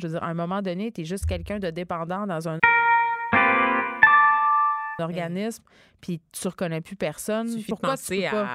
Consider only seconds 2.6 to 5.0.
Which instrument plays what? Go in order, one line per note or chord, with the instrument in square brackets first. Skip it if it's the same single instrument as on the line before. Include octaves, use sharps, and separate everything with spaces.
[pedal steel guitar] A#4
A#3 C4 F4 G4 B4
A5 D6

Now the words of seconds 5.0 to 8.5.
organisme, puis tu reconnais plus personne. Suffit Pourquoi de tu penser pas?